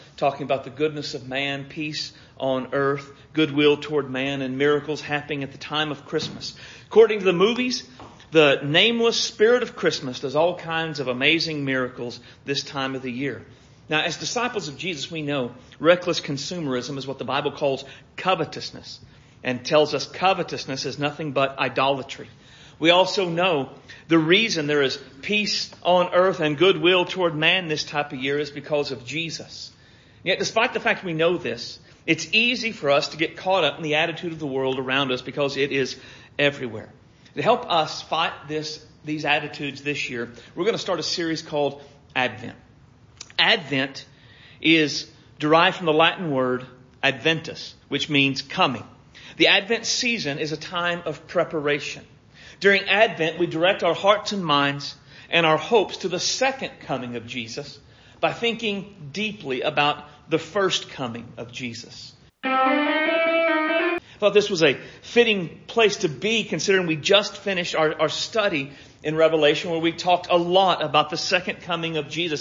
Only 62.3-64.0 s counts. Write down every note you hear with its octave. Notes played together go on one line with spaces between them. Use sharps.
C4
D4
D#4
E4
E4
D#4
E4
F4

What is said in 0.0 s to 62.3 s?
talking about the goodness of man, peace on earth, goodwill toward man, and miracles happening at the time of Christmas. According to the movies, the nameless spirit of Christmas does all kinds of amazing miracles this time of the year. Now, as disciples of Jesus, we know reckless consumerism is what the Bible calls covetousness and tells us covetousness is nothing but idolatry. We also know the reason there is peace on earth and goodwill toward man this type of year is because of Jesus. Yet despite the fact we know this, it's easy for us to get caught up in the attitude of the world around us because it is everywhere. To help us fight this, these attitudes this year, we're going to start a series called Advent. Advent is derived from the Latin word adventus, which means coming. The Advent season is a time of preparation. During Advent, we direct our hearts and minds and our hopes to the second coming of Jesus by thinking deeply about the first coming of Jesus.